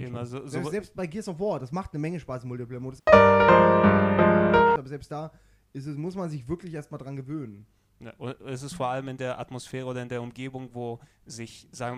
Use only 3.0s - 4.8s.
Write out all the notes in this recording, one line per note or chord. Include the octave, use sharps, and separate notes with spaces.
D#5
G2 A#4 D5
A#4
F3 G#3 C5
G2
F3 G#3
A#4